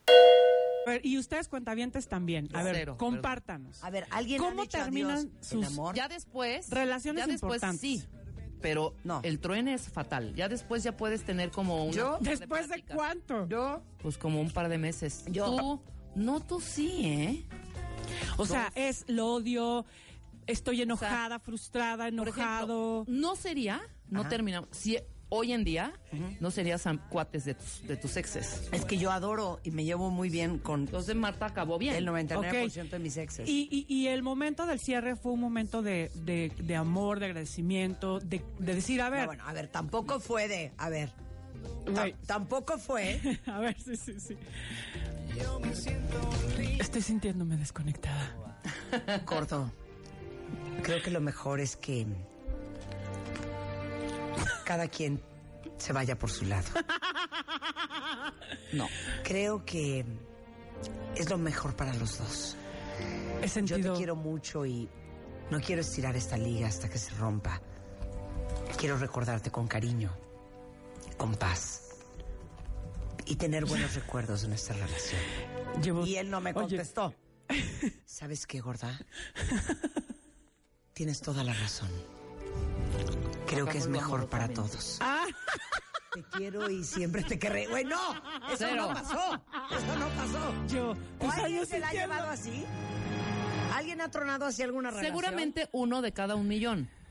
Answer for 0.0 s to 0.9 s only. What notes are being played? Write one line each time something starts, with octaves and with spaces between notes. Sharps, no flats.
B4 D#5 F5 F7